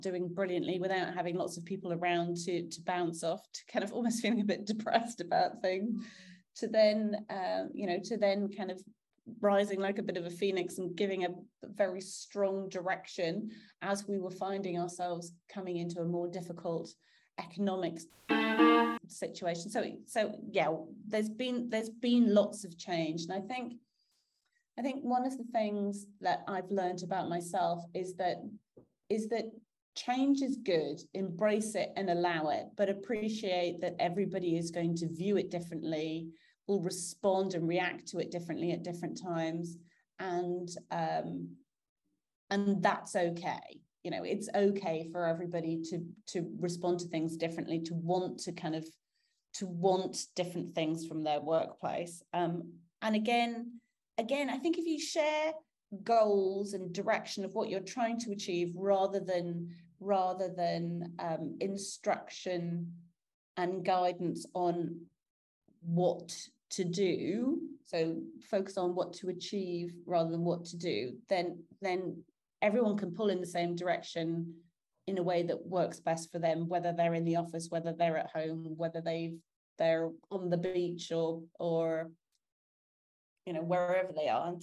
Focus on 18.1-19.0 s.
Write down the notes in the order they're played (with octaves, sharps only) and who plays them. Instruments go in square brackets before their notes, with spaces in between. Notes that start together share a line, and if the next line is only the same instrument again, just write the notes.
[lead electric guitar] A3 [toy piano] D4
[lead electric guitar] A#3 [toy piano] D#4